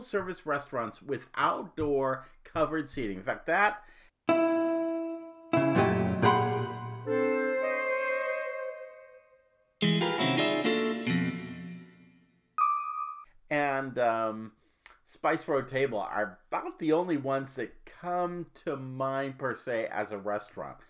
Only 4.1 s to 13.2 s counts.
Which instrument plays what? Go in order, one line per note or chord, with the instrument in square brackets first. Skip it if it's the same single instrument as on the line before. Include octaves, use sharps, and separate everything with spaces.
[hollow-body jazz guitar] E4
C#3 E4
F#2 A#2 F#3 A3 G4 D#5
A#2 G4 G#4 F#5 B5 C6
[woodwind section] C4 D4 A4 [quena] C5
[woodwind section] C#5 D#5
[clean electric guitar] E3 G#3
F4 G4 G#4 A#4 B4
C3 D#3 C4 C#4 E4 F#4
D#4 F4 G#4 D5 E5
A#3 D4 F4 F#4 A4
F2 B2
[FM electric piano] D6 D#6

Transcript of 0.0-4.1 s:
service restaurants with outdoor covered seating. In fact, that